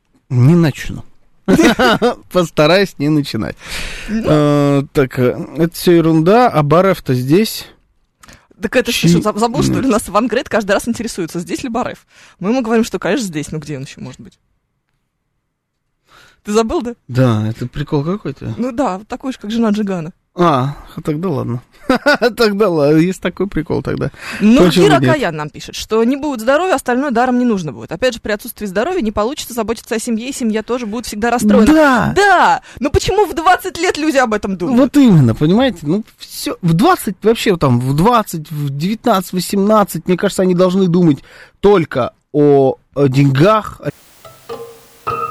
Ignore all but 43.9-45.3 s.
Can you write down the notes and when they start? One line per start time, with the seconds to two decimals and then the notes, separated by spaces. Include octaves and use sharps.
44.25 E5
44.50 A#3 C4
45.07 A3 A#3 D#6 E6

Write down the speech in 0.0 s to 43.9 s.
Не начну. Постараюсь не начинать. Э, Так, э, это все ерунда, а Барев-то здесь. Так это Чи- что, заб- забыл, что ли? Нас Ван Грет каждый раз интересуется, здесь ли Барев. Мы ему говорим, что, конечно, здесь, ну где он еще может быть? Ты забыл, да? Да, это прикол какой-то. Ну да, такой же, как жена Джигана. А, тогда ладно. Тогда ладно, есть такой прикол тогда. Ну, нет? Каян нам пишет, что не будет здоровья, остальное даром не нужно будет. Опять же, при отсутствии здоровья не получится заботиться о семье, и семья тоже будет всегда расстроена. Да! Да! Но почему в 20 лет люди об этом думают? Вот именно, понимаете? Ну, все, в 20, вообще там, в 20, в 19, 18, мне кажется, они должны думать только о, о деньгах, о